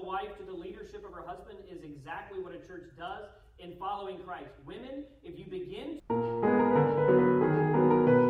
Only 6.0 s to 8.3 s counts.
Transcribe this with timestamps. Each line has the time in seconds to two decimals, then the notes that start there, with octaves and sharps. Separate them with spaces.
6.09 A#2 A#4
6.42 G#3 B3 G#4
6.59 A#4
6.71 B4
6.75 D3 A#4
6.97 B4
7.08 F#3 B3
7.19 B4
7.41 D#3 G#4
7.57 G#4
7.74 F#3 B3 A#4
7.90 A#4
8.07 B2 B4